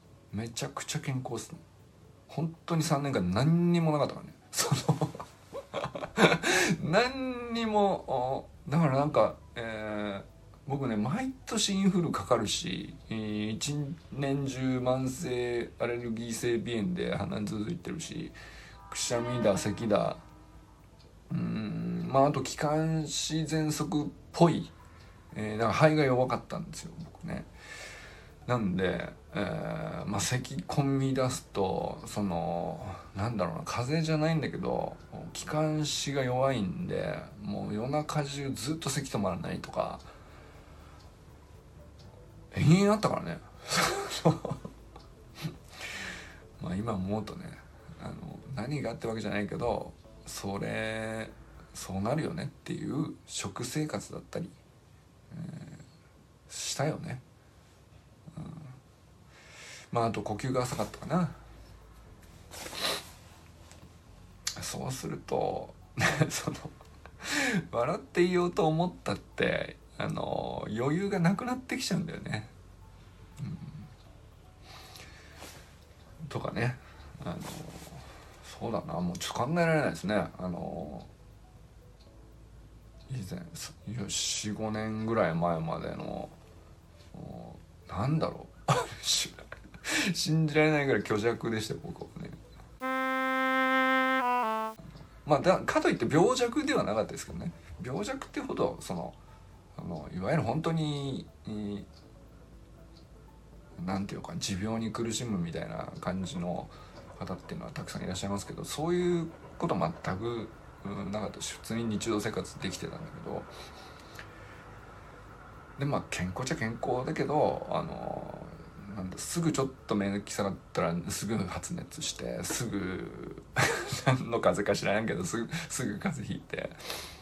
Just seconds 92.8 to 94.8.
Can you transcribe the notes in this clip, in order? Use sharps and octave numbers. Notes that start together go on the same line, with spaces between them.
C4
B3
A3